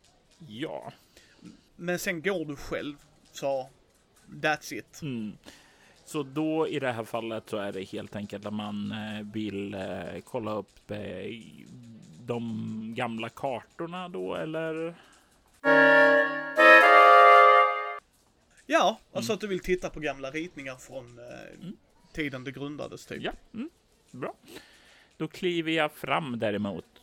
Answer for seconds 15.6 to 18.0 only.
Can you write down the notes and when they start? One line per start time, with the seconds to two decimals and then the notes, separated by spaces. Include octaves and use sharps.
15.65 D#3 C#4 A#4 C#5 D5
16.57 C4 E4 A4 C#5 D#5
16.81 G#4 C5 D5 D#5 F5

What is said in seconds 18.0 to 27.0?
Ja, alltså mm. att du vill titta på gamla ritningar från mm. tiden det grundades typ. Ja, mm. bra. Då kliver jag fram däremot